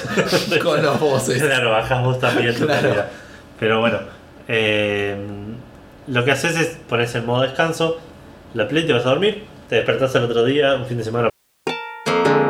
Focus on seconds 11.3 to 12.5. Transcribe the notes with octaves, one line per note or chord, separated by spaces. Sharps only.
A#4 A5
F2 A#3
D3 G#3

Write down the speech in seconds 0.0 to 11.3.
con los bosses. Claro, bajás vos también tu Claro. Pero bueno, eh, lo que haces es pones en modo descanso, la play te vas a dormir, te despertás al otro día, un fin de semana